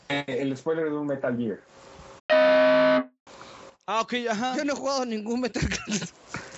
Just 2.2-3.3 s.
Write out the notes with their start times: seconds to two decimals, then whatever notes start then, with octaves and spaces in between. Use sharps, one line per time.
2.31 C4 D#5